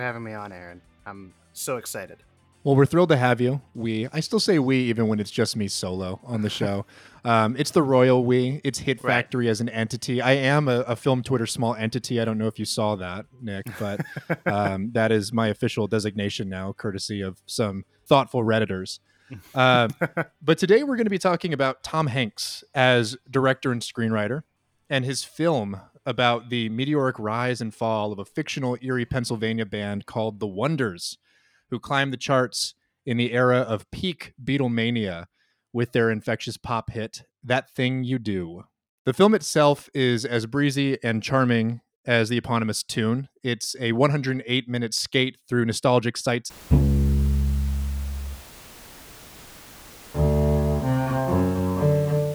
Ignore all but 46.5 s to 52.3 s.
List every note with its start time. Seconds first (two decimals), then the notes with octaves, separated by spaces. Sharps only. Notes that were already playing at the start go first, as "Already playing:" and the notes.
46.71 C#2 C#3 G3 G#3
50.14 D2
50.83 C3
51.26 F#2
51.76 D3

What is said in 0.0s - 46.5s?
having me on, Aaron. I'm so excited. Well, we're thrilled to have you. We, I still say we, even when it's just me solo on the show. Um, it's the royal we. It's Hit Right. Factory as an entity. I am a, a film Twitter small entity. I don't know if you saw that, Nick, but um, that is my official designation now, courtesy of some thoughtful redditors. Uh, but today we're going to be talking about Tom Hanks as director and screenwriter, and his film about the meteoric rise and fall of a fictional Erie, Pennsylvania band called The Wonders who climbed the charts in the era of peak Beatlemania with their infectious pop hit, That Thing You Do. The film itself is as breezy and charming as the eponymous tune. It's a 108 minute skate through nostalgic sights